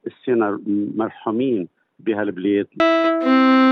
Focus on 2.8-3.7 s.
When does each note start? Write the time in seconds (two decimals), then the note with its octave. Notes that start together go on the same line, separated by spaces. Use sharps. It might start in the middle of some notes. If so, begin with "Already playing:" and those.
Already playing: E4
3.23 C4